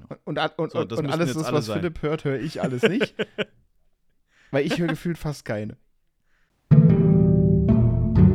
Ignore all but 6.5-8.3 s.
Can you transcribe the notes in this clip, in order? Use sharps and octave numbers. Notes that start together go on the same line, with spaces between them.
D3 E3 A3
D1 B2 E3 G3
E1 B1 A#2 A3
C#2 F#2 D3 F#3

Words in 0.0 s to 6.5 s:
noch. Und, und, so, und alles, das, was sein. Philipp hört, höre ich alles nicht. weil ich höre gefühlt fast keine.